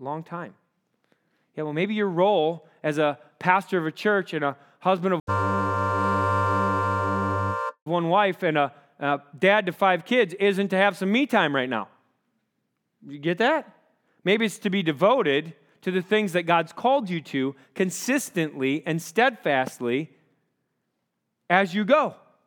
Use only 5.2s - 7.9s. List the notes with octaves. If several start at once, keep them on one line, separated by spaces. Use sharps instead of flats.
G2 A#4 C5 D5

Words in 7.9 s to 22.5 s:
one wife and a, a dad to five kids isn't to have some me time right now. You get that? Maybe it's to be devoted to the things that God's called you to consistently and steadfastly as you go,